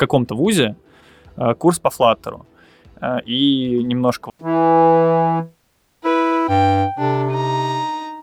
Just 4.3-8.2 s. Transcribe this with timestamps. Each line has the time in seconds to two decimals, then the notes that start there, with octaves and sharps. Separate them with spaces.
4.42 E3
6.04 E4 B4
6.48 G2 G5
6.98 C3 D4 A4
7.31 D#4 A#5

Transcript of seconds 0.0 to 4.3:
каком-то вузе, курс по флаттеру. Э, и немножко